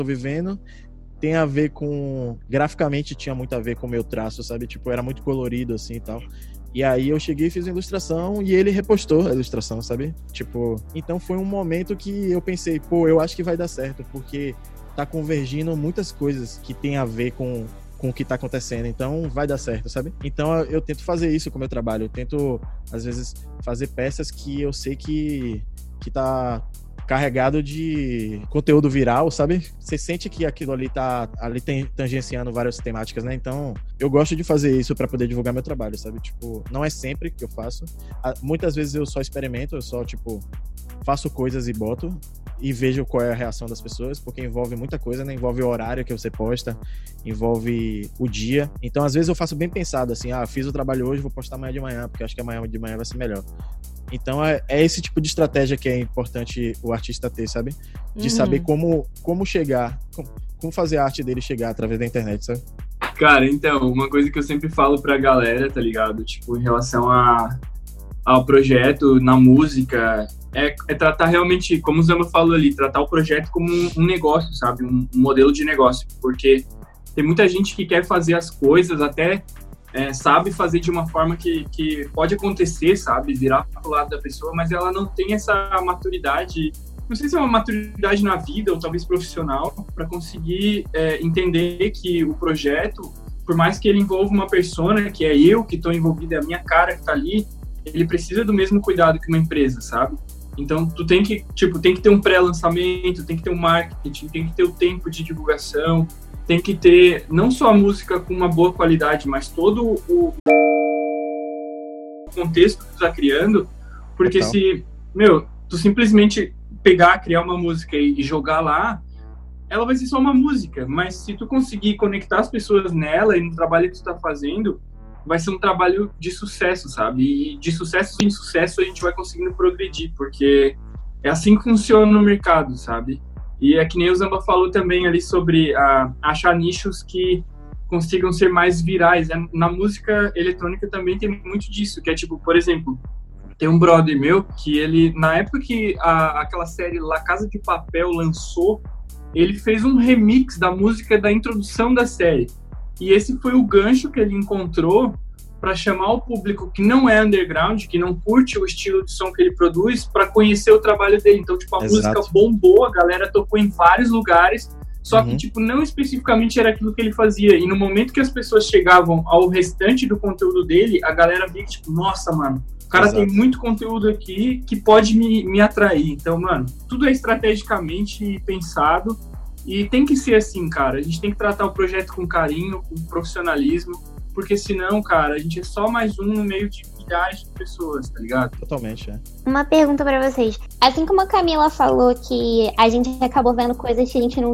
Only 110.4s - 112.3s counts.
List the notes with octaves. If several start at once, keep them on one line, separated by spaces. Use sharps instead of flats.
D4 A#4 D#5 F5 D7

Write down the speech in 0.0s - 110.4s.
tô vivendo, tem a ver com. Graficamente tinha muito a ver com o meu traço, sabe? Tipo, era muito colorido assim e tal. E aí eu cheguei e fiz a ilustração e ele repostou a ilustração, sabe? Tipo, então foi um momento que eu pensei, pô, eu acho que vai dar certo, porque tá convergindo muitas coisas que tem a ver com, com o que tá acontecendo, então vai dar certo, sabe? Então eu tento fazer isso com o meu trabalho, eu tento, às vezes, fazer peças que eu sei que, que tá carregado de conteúdo viral, sabe? Você sente que aquilo ali tá ali tem, tangenciando várias temáticas, né? Então, eu gosto de fazer isso para poder divulgar meu trabalho, sabe? Tipo, não é sempre que eu faço. Muitas vezes eu só experimento, eu só, tipo, faço coisas e boto. E vejo qual é a reação das pessoas, porque envolve muita coisa, né? Envolve o horário que você posta, envolve o dia. Então, às vezes eu faço bem pensado assim, ah, fiz o trabalho hoje, vou postar amanhã de manhã, porque acho que amanhã de manhã vai ser melhor. Então é, é esse tipo de estratégia que é importante o artista ter, sabe? De Uhum. saber como, como chegar, como, como fazer a arte dele chegar através da internet, sabe? Cara, então, uma coisa que eu sempre falo pra galera, tá ligado? Tipo, em relação a, ao projeto, na música, é, é tratar realmente, como o Zamba falou ali, tratar o projeto como um, um negócio, sabe? Um, um modelo de negócio. Porque tem muita gente que quer fazer as coisas, até é, sabe fazer de uma forma que, que pode acontecer, sabe? Virar pro lado da pessoa, mas ela não tem essa maturidade não sei se é uma maturidade na vida ou talvez profissional para conseguir é, entender que o projeto, por mais que ele envolva uma persona, que é eu que estou envolvido, é a minha cara que está ali, ele precisa do mesmo cuidado que uma empresa, sabe? Então tu tem que, tipo, tem que ter um pré-lançamento, tem que ter um marketing, tem que ter o tempo de divulgação, tem que ter não só a música com uma boa qualidade, mas todo o, o